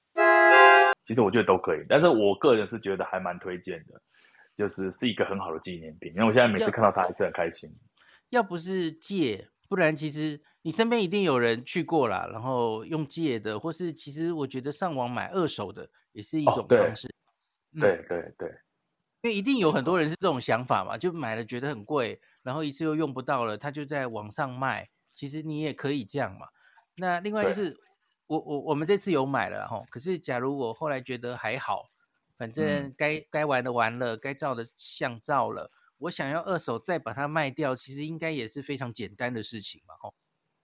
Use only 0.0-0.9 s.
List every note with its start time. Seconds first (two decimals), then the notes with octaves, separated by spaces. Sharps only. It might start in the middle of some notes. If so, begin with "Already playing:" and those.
0.17 F4 G#4 E5
0.49 G4 C5 F5 G#5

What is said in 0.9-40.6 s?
其实我觉得都可以，但是我个人是觉得还蛮推荐的，就是是一个很好的纪念品。因为我现在每次看到它还是很开心。要不是借，不然其实你身边一定有人去过啦，然后用借的，或是其实我觉得上网买二手的也是一种方式。哦、对、嗯、对对对，因为一定有很多人是这种想法嘛，就买了觉得很贵，然后一次又用不到了，他就在网上卖。其实你也可以这样嘛。那另外就是。我我我们这次有买了哈，可是假如我后来觉得还好，反正该、嗯、该玩的玩了，该照的相照了，我想要二手再把它卖掉，其实应该也是非常简单的事情嘛，吼。